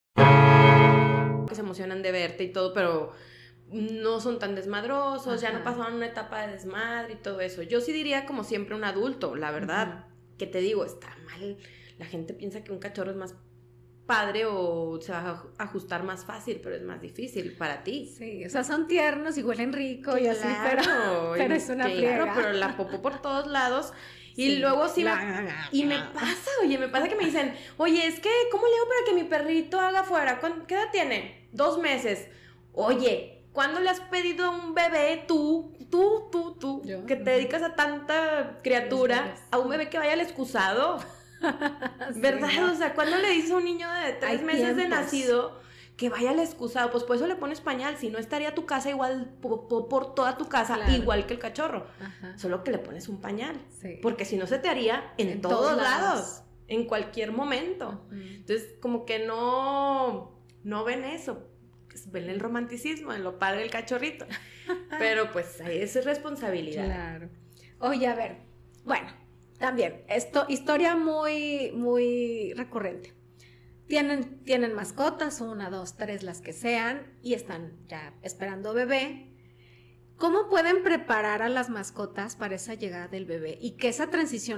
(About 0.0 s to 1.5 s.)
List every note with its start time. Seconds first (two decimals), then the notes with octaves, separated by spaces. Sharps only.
0.17 A2 C#3